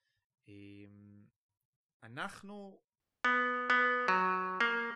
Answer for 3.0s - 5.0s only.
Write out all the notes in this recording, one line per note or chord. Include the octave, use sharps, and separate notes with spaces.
B3
B3
F#3
A#3